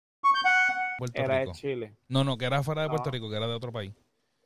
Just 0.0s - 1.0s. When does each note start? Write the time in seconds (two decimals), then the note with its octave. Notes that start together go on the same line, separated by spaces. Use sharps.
0.24 C#6
0.34 G6
0.45 F#5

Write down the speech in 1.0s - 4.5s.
Puerto era de Rico. Chile No, no, que era fuera de. Puerto Rico, que era de otro país.